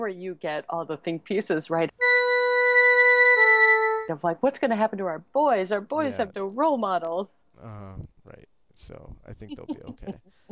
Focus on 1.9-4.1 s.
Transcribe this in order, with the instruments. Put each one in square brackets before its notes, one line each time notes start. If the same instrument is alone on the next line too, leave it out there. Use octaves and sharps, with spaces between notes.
[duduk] B4 [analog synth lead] B6
[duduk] A4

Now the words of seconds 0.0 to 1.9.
where you get all the think pieces, right?